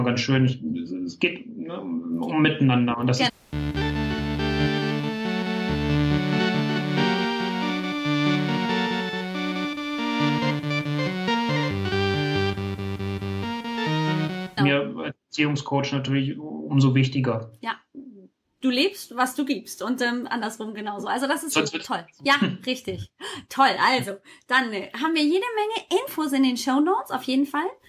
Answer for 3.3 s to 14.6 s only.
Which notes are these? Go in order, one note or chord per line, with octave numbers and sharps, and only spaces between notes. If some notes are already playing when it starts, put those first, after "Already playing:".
D2
D2 G4
A4
A3
F#4
D2
A3 G4
D3
A3
A3
F#3
A3
D2
D3
F#3
A3
F#4
D3
F#4
F#3
A#3 G4
A#3
F#3
D4
D4
D3
F#3
A#3
F#3 A4
F#3
F#3
D4
D4
D4
A#3
D3
D3 C5
D3
D5
D3
C5
F#3
A#3 A#4
D3 C5
A#4
C5
G2
F#4
G2 G4
D3
G2
G2
G2
G2
G2
A#3
A#3
A4
D#3 A#4
F#3
F#3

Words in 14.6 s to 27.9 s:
ist mir als Beziehungscoach natürlich umso wichtiger. Ja, du lebst, was du gibst und ähm, andersrum genauso. Also das ist so toll. Ja, richtig. Toll. Also, dann äh, haben wir jede Menge Infos in den Show Notes auf jeden Fall.